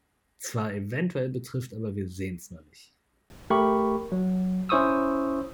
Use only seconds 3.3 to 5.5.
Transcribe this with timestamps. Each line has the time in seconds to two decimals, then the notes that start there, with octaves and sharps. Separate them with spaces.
3.50 A3 G4 A#4 B5 C#6
4.12 F#3
4.69 C#4 E4 C5 C#6 D#6 E6